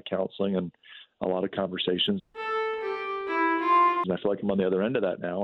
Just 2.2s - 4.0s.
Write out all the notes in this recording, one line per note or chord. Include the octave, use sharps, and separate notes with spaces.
A4
G4
E4
F4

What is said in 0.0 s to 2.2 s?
of counseling and a lot of conversations.